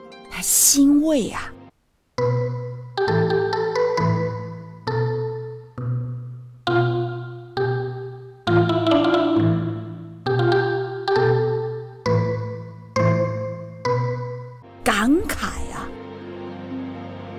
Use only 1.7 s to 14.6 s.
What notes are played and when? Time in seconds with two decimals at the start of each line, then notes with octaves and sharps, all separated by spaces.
2.18 B2 B4
2.97 G4
3.07 A2 E3 A4
3.30 G4
3.53 A4
3.75 B4
3.97 A2 E3 B4
4.87 B2 A4
5.78 B2
6.67 B2 F4
7.57 B2 G4
8.47 A2 E3 F4
8.69 E4
8.87 E4
8.91 D4
9.04 F4
9.14 E4
9.36 A2 E3
10.26 B2 G4
10.39 F4
10.52 G4
11.08 G4
11.16 B2 A4
12.06 A2 E3 B4
12.96 A2 E3 C5
13.85 B2 B4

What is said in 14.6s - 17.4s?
感慨啊。